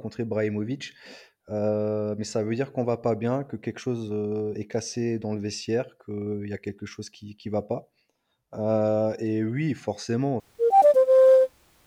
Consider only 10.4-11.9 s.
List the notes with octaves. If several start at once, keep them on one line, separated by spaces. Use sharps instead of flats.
A#4
G5
D5
C5
C5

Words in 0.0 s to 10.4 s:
contre Ibrahimovic, mais ça veut dire qu'on va pas bien, que quelque chose est cassé dans le vestiaire, qu'il y a quelque chose qui qui va pas. Euh, et oui, forcément,